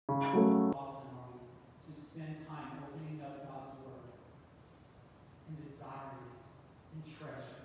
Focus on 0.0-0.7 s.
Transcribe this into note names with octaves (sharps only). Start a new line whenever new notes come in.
C#3
F#3 A3 C#4 A4